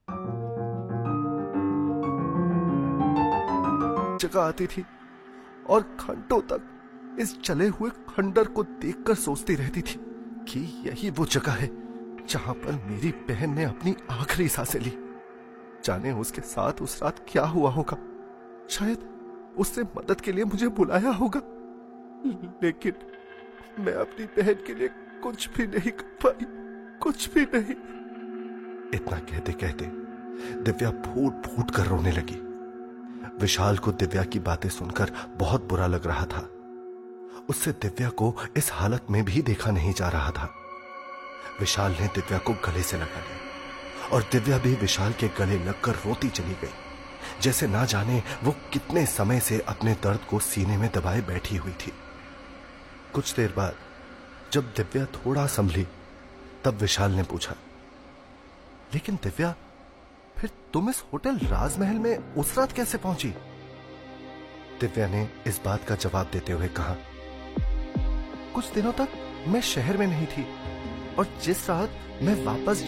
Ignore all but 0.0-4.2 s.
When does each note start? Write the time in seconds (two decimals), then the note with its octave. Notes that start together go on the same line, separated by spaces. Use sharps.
0.08 F#3 D6
0.24 A#2
0.40 A#3
0.56 A#2
0.72 F#3
0.89 A#2
1.05 D3 D#6
1.22 A#3
1.37 G3
1.53 G2
1.70 D3
1.86 A#3
2.03 C#3 C#6
2.18 E2
2.35 F3
2.50 E2
2.67 C#3
2.83 E2
2.99 D3 G5
3.15 A#3 A5
3.31 G3 A5
3.48 F#2 B5
3.64 D3 D#6
3.80 A#3 D6
3.96 F#3 C6